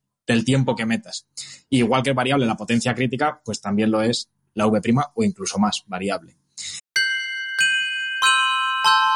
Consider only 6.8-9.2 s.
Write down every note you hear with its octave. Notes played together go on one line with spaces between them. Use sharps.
G6 C7 F#7
G6 D#7 F#7
C6 E6 G6 D#7 F#7
A5 C6 E6 G6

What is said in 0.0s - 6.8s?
del tiempo que metas. Y igual que variable la potencia crítica, pues también lo es la V' o incluso más variable.